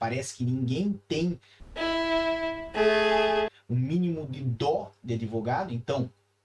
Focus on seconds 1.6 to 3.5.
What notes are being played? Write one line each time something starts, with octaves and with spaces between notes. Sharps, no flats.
E4
A3 G#4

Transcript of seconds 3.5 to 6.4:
o mínimo de dó de advogado. Então,